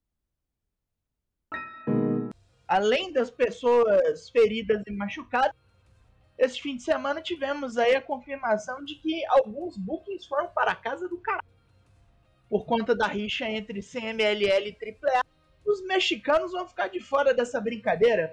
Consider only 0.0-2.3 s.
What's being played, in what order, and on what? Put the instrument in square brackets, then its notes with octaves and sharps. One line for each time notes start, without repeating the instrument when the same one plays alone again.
[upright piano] E6 A#6 D#7
B2 D#3 G#3 A#3 B3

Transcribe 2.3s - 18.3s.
Além das pessoas feridas e machucadas, esse fim de semana tivemos aí a confirmação de que alguns bookings foram para a casa do caralho. Por conta da rixa entre CMLL e AAA, os mexicanos vão ficar de fora dessa brincadeira.